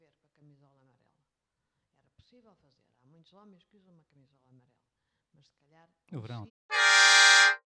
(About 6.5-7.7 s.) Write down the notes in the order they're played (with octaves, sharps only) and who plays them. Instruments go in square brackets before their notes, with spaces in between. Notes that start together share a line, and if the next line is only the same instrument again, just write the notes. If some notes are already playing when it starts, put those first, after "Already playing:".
[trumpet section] G#4 A#4 C5 D5 G5